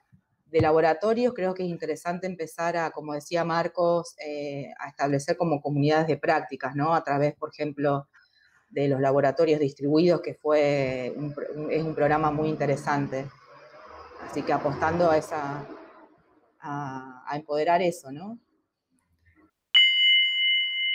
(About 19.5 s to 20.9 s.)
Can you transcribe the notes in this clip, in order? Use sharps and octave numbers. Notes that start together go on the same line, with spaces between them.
C7 F#7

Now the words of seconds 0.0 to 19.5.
laboratorios, creo que es interesante empezar a, como decía Marcos, eh, a establecer como comunidades de prácticas, ¿no? A través, por ejemplo, de los laboratorios distribuidos, que fue es un programa muy interesante. Así que apostando a esa, a empoderar eso, ¿no?